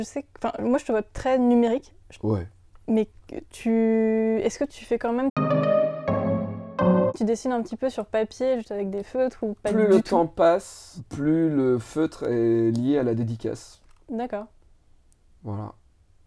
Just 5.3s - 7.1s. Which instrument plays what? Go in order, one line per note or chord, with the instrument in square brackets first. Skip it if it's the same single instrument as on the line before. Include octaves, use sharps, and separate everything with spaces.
[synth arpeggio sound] C3 D#3 G#3 C#4 D#5
D5
D#5
G#2 F3 A3 C4 C#5
A2 F#3 B3 D4 C5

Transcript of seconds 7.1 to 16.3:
Tu dessines un petit peu sur papier, juste avec des feutres ou pas Plus du le tout? temps passe, plus le feutre est lié à la dédicace. D'accord. Voilà.